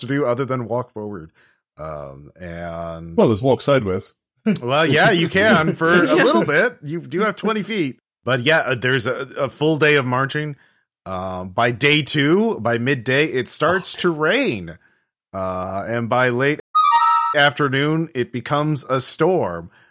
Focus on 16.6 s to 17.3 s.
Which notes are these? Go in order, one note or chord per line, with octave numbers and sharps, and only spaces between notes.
D#6
D6
A#5
E6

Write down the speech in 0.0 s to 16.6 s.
to do other than walk forward. Um, and Well, let's walk sideways. Well, yeah, you can for a little bit. You do have 20 feet. But yeah, uh, there's a, a full day of marching. Um, by day two, by midday, it starts to rain. Uh, and by late